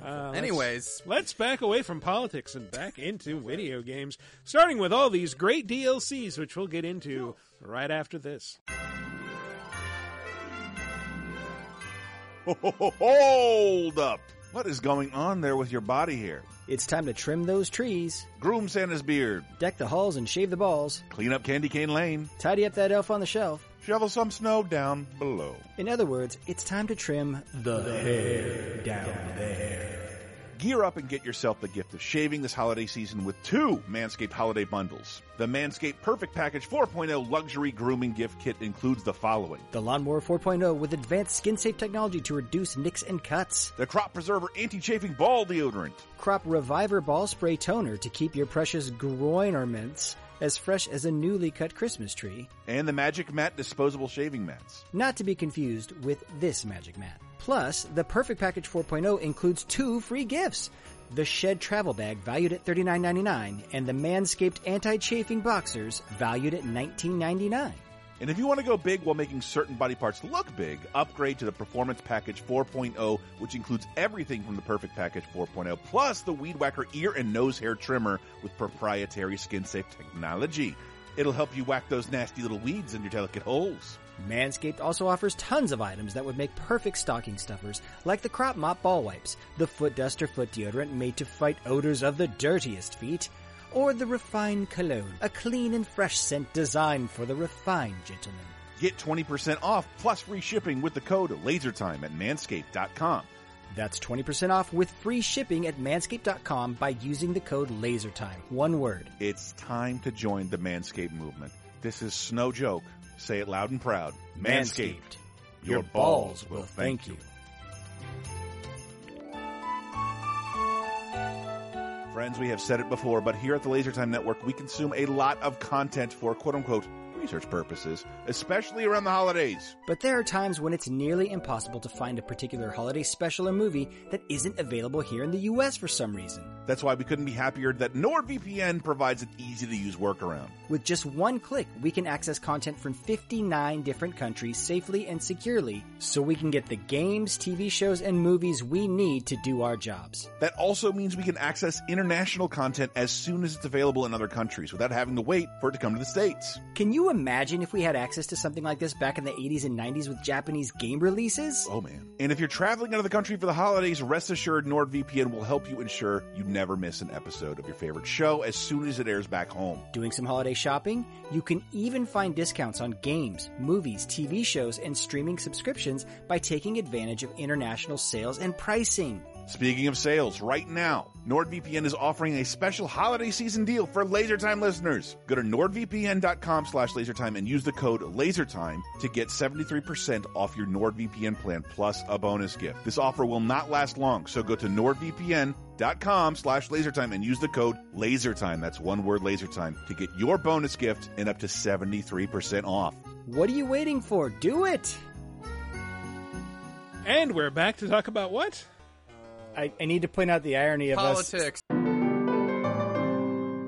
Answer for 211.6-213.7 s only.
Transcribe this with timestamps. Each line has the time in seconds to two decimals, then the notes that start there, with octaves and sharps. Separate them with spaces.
211.70 E2 D3 F3 B3
211.86 A4
212.00 B2 G3 G4
212.28 B4
212.32 B2 G3 A4
212.48 C5
212.63 A2 E3 G3 D5
212.80 D5
212.95 C3 E3 G3 C5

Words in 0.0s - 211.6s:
Uh, let's- Anyways, Let's back away from politics and back into video games, starting with all these great DLCs, which we'll get into right after this. Hold up. What is going on there with your body hair? It's time to trim those trees, Groom Santa's beard. deck the halls and shave the balls, Clean up Candy Cane Lane. tidy up that elf on the shelf. Shovel some snow down below. In other words, it's time to trim the hair down there. Gear up and get yourself the gift of shaving this holiday season with two Manscaped holiday bundles. The Manscaped Perfect Package 4.0 luxury grooming gift kit includes the following. The Lawnmower 4.0 with advanced skin safe technology to reduce nicks and cuts. The Crop Preserver Anti-Chafing Ball Deodorant. Crop Reviver Ball Spray Toner to keep your precious groin ornaments as fresh as a newly cut Christmas tree. And the Magic Mat Disposable Shaving Mats. Not to be confused with this Magic Mat. Plus, the Perfect Package 4.0 includes two free gifts. The Shed Travel Bag valued at $39.99 and the Manscaped Anti-Chafing Boxers valued at $19.99. And if you want to go big while making certain body parts look big, upgrade to the Performance Package 4.0, which includes everything from the Perfect Package 4.0, plus the Weed Whacker ear and nose hair trimmer with proprietary skin safe technology. It'll help you whack those nasty little weeds in your delicate holes. Manscaped also offers tons of items that would make perfect stocking stuffers, like the Crop Mop Ball Wipes, the Foot Duster Foot Deodorant made to fight odors of the dirtiest feet, or the Refined Cologne, a clean and fresh scent designed for the refined gentleman. Get 20% off plus free shipping with the code LASERTIME at manscaped.com. That's 20% off with free shipping at manscaped.com by using the code LASERTIME. One word. It's time to join the Manscaped movement. This is no joke. Say it loud and proud. Manscaped. Your balls will thank you. Friends, we have said it before, but here at the Laser Time Network, we consume a lot of content for quote unquote research purposes, especially around the holidays. But there are times when it's nearly impossible to find a particular holiday special or movie that isn't available here in the US for some reason. That's why we couldn't be happier that NordVPN provides an easy to use workaround. With just one click, we can access content from 59 different countries safely and securely, so we can get the games, TV shows, and movies we need to do our jobs. That also means we can access international content as soon as it's available in other countries without having to wait for it to come to the States. Can you imagine if we had access to something like this back in the 80s and 90s with Japanese game releases? Oh man. And if you're traveling out of the country for the holidays, rest assured NordVPN will help you ensure you never miss an episode of your favorite show as soon as it airs back home. Doing some holiday shopping? You can even find discounts on games, movies, TV shows, and streaming subscriptions by taking advantage of international sales and pricing. Speaking of sales, right now, NordVPN is offering a special holiday season deal for LaserTime listeners. Go to nordvpn.com slash lasertime and use the code LASERTIME to get 73% off your NordVPN plan plus a bonus gift. This offer will not last long, so go to nordvpn.com slash lasertime and use the code LASERTIME. That's one word LASERTIME to get your bonus gift and up to 73% off. What are you waiting for? Do it! And we're back to talk about what? I, I need to point out the irony of Politics.